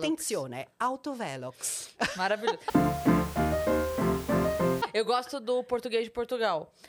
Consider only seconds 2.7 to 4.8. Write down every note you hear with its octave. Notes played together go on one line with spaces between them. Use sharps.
D2 D3 F3 F5
D2 D3 F3
D#2 D#3 F5
D#5
D#2 D#3 C5
D2 C3 F3
D2 C3 F3 D5
D#5
C3 F3 C5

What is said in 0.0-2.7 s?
Attenzione, Autovelox. Maravilhoso.